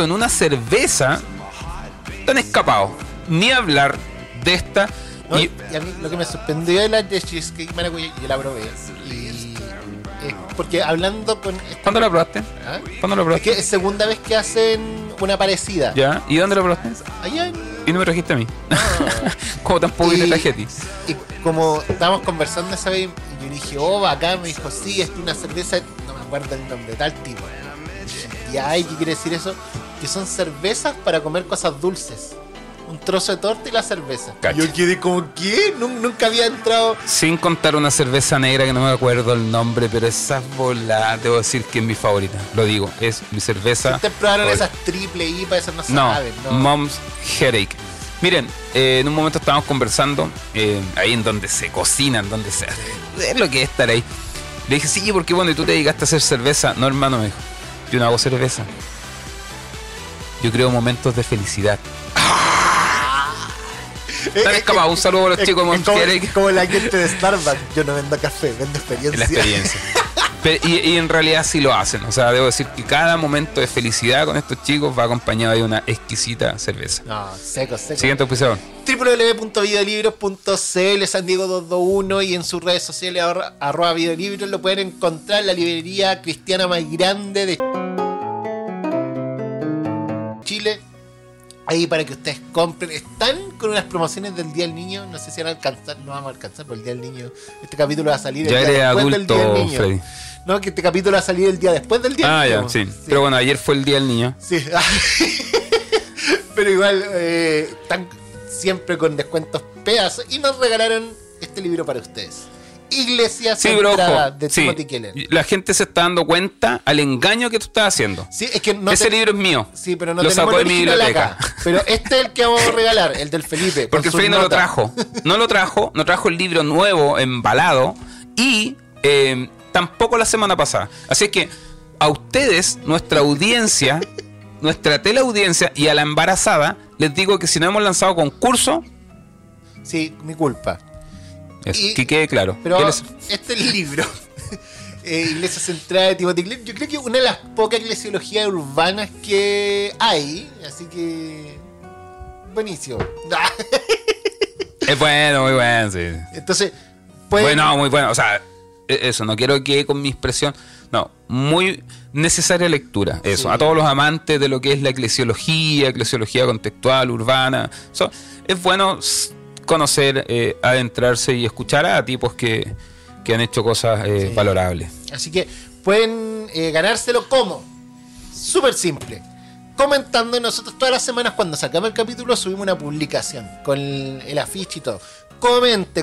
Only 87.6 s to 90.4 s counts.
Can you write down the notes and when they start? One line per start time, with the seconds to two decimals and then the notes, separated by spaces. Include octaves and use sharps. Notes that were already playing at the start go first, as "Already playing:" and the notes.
Already playing: C4 C5
87.74 F#3
87.98 C#4 G#4
88.21 A2
88.45 A3
88.68 F#3
88.84 D#4
88.91 C3 E4
89.16 C3
89.39 A3
89.61 D#3
89.85 A2
90.09 A2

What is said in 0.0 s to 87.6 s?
en una cerveza tan escapado. Ni hablar de esta No, y y a mí lo que me sorprendió de la de cheesecake maracuyá, yo la probé. Y es porque hablando con. ¿cuándo la probaste? ¿Ah? ¿Cuándo la Es probaste? que es segunda vez que hacen una parecida. ¿Ya? ¿Y dónde la probaste? Allá en. Y no me trajiste a mí. Ah. Como tampoco Y- te traje a ti. Y como estábamos conversando esa vez, y yo dije, oh, acá me dijo, sí, es una cerveza, no me acuerdo el nombre, tal tipo. Y ay, ¿qué quiere decir eso? Que son cervezas para comer cosas dulces. Un trozo de torta y la cerveza. Cacha. Yo quedé como, ¿qué? Nun- Nunca había entrado. Sin contar una cerveza negra que no me acuerdo el nombre, pero esa bola, debo decir que es mi favorita. Lo digo, es mi cerveza. Ustedes probaron esas triple IPA, esas no, No, saben, ¿no? Mom's Headache. Miren, eh, en un momento estábamos conversando, eh, ahí en donde se cocinan, donde se es lo que es estar ahí. Le dije, sí, porque bueno, y tú te dedicaste a hacer cerveza. No, hermano, me dijo, yo no hago cerveza. Yo creo momentos de felicidad. Eh, Están eh, escapados. Un saludo a los chicos de como, como la gente de Starbucks. Yo no vendo café, vendo experiencia. en la experiencia. Pe- y, y en realidad sí lo hacen. O sea, debo decir que cada momento de felicidad con estos chicos va acompañado de una exquisita cerveza. No, seco, seco. Siguiente auspiciador. www.videolibros.cl San Diego 221 y en sus redes sociales arro- arroba videolibros lo pueden encontrar la librería cristiana más grande de